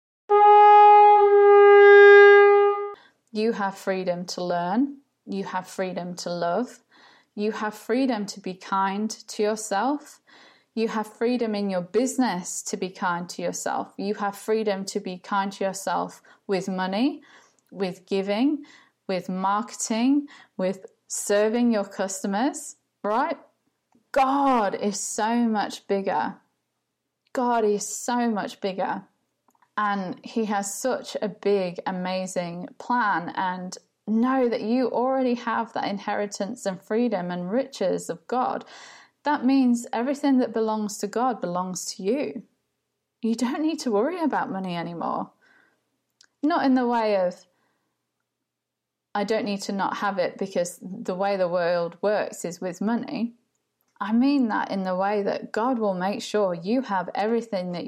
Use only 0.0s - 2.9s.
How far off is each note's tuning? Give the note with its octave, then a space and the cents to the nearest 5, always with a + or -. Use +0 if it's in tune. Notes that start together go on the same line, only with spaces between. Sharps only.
G#4 +0
G#4 -40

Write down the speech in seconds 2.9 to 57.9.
You have freedom to learn. You have freedom to love. You have freedom to be kind to yourself. You have freedom in your business to be kind to yourself. You have freedom to be kind to yourself with money, with giving, with marketing, with serving your customers, right? God is so much bigger. God is so much bigger. And He has such a big, amazing plan. And know that you already have that inheritance and freedom and riches of God that means everything that belongs to God belongs to you. You don't need to worry about money anymore. Not in the way of, I don't need to not have it because the way the world works is with money. I mean that in the way that God will make sure you have everything that